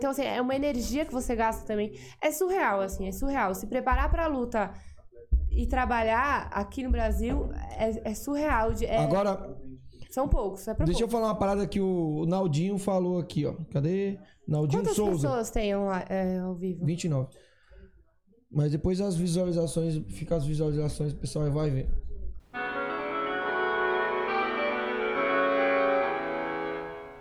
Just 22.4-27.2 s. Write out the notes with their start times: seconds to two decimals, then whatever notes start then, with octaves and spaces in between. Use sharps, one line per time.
22.53 D2 C#3 F#3 B3
22.74 C#4
22.88 E4
22.97 D4
23.10 E4
23.26 F#4
23.40 E2 B2 F#3 A3
24.27 B2 A3 G4
24.41 E4
24.56 D4
24.70 B3
24.84 B3
25.00 C#4
25.13 F#2 C#3 F#3 A3 E4
25.29 F#4
25.42 F#4
25.58 G4
26.01 E2 C#3 E3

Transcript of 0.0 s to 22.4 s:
Então, assim, é uma energia que você gasta também. É surreal, assim, é surreal. Se preparar pra luta e trabalhar aqui no Brasil é, é surreal. é- Agora, são poucos, é pra deixa eu poucos. falar uma parada que o Naldinho falou aqui, ó. Cadê? Naldinho Quantas Souza. pessoas tem lá, é, ao vivo? 29. Mas depois as visualizações, fica as visualizações, o pessoal vai ver.